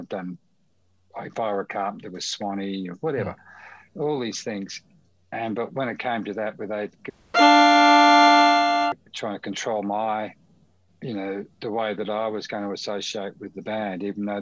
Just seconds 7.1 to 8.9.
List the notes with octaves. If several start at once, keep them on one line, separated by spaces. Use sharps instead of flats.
D4 F5